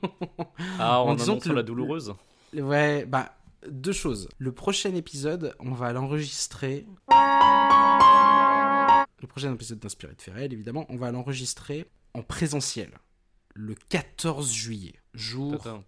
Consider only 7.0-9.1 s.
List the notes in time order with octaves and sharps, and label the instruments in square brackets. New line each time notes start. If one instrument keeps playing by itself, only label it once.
[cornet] C#4 [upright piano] A#5
[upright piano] B5
C#6
C6
A#5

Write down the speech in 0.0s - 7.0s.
Ah, En en disant annonçant que le- la douloureuse. Ouais, bah, deux choses. Le prochain épisode, on va l'enregistrer.